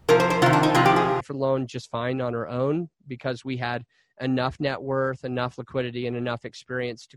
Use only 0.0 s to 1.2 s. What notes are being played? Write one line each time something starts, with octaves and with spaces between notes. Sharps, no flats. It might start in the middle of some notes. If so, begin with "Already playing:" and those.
C3 F3 A#4
C5
C5
C3 D#3 F4
D4
D#4
C3 F3 F4
G4
G#4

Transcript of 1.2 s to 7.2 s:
for loan just fine on our own because we had enough net worth, enough liquidity, and enough experience to